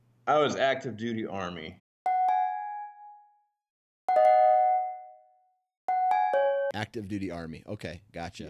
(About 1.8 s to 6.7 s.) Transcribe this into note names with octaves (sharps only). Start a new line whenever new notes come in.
F#5
G#5
F#5
D#5
F#5
F#5
G#5
C#5